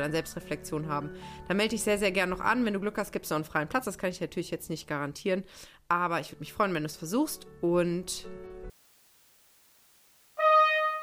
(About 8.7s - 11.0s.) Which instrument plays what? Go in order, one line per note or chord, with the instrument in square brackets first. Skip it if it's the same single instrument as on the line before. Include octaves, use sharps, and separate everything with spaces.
[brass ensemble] D#5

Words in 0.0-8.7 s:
an Selbstreflexion haben, dann melde dich sehr, sehr gern noch an. Wenn du Glück hast, gibt es noch einen freien Platz. Das kann ich natürlich jetzt nicht garantieren. Aber ich würde mich freuen, wenn du es versuchst und